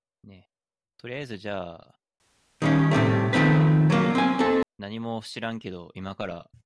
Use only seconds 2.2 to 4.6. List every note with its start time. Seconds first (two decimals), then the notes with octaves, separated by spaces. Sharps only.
2.62 D#3 G3 C#4
2.91 A2 C3 G3 A3
3.33 D#3 F3 A3 C4 B4
3.90 F#3 A#3
4.15 C4 G#5
4.39 C4 A4